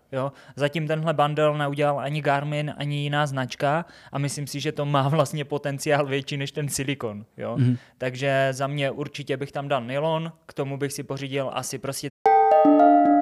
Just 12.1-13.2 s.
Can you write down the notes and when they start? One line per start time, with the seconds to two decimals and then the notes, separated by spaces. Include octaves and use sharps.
12.26 A4 G5
12.51 D#5
12.65 D4
12.79 F5
13.06 D4